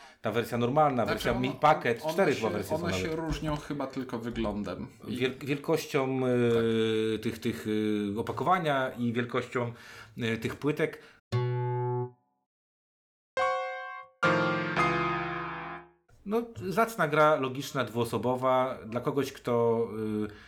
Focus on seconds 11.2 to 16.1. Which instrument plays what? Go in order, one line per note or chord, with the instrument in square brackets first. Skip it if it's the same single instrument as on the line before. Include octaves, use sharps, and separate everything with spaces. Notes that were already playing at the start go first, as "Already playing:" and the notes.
[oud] B2
[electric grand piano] C5 F#5 C#6
A2 D#3 F3 C5 D6 F6
C#2 E3 F4 D#6 C7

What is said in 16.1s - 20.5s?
No, zacna gra logiczna, dwuosobowa dla kogoś, kto